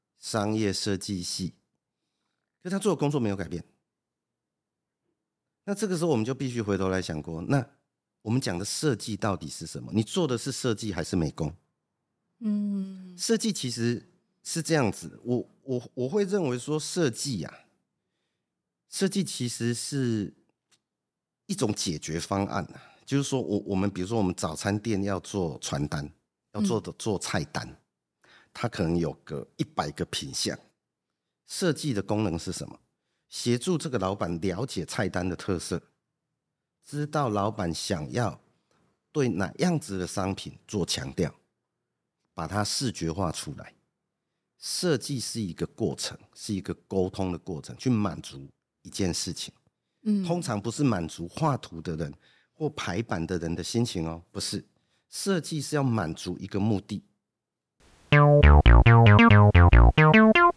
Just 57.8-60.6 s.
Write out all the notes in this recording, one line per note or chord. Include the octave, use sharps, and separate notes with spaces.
D3
D2
A#1
A#2
G#2
A#3
G#2
F2
A#1
D#3
A3
F4